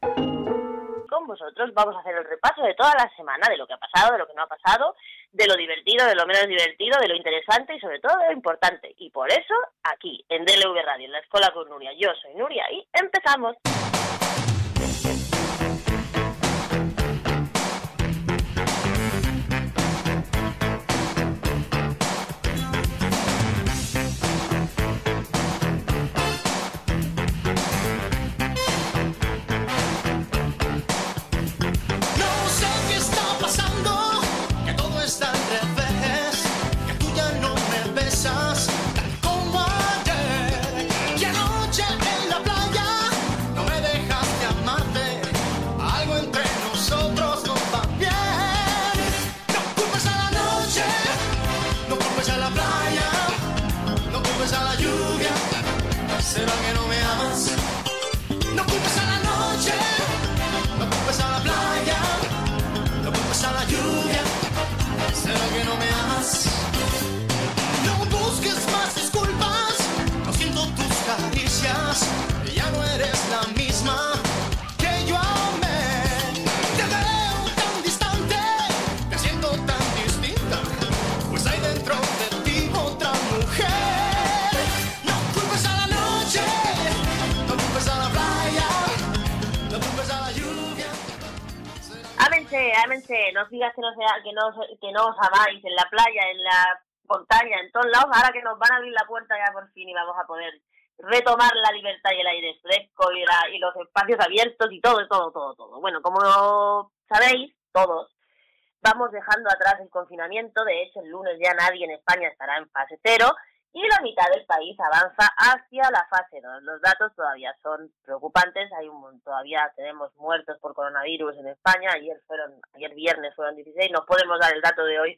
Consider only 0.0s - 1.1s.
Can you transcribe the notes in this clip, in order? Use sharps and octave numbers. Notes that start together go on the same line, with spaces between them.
A#4 B4 G#5
G1 D#2 C4 G#4 A#4 F7
A#3 B3 A4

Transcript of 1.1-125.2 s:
con vosotros, vamos a hacer el repaso de toda la semana, de lo que ha pasado, de lo que no ha pasado, de lo divertido, de lo menos divertido, de lo interesante y sobre todo de lo importante. Y por eso, aquí, en DLV Radio, en la Escuela con Nuria, yo soy Nuria y empezamos. No digas que no, sea, que, no, que no os amáis en la playa, en la montaña, en todos lados, ahora que nos van a abrir la puerta ya por fin y vamos a poder retomar la libertad y el aire fresco y, y los espacios abiertos y todo, todo, todo, todo. Bueno, como sabéis, todos, vamos dejando atrás el confinamiento, de hecho el lunes ya nadie en España estará en fase cero, y la mitad del país avanza hacia la fase 2. Los datos todavía son preocupantes, hay un todavía tenemos muertos por coronavirus en España, ayer fueron ayer viernes fueron 16, no podemos dar el dato de hoy